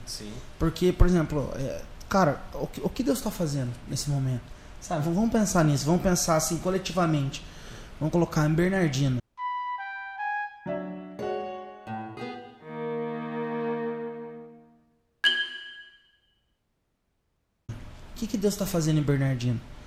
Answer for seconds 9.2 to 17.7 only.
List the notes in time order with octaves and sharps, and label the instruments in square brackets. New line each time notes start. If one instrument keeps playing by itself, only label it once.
[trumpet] B5
G5
G#5
[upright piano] F#3 D4 E5
[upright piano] G#3 F#4 [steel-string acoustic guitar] C#5
[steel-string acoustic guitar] A2
B3 G4 G#4
[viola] D#3 A#3
[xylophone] G#6 F#7 G7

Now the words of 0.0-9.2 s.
Sim. Porque, por exemplo, é, cara, o que, o que Deus está fazendo nesse momento? Sabe, vamos- vamos pensar nisso, vamos pensar assim coletivamente. Vamos colocar em Bernardino.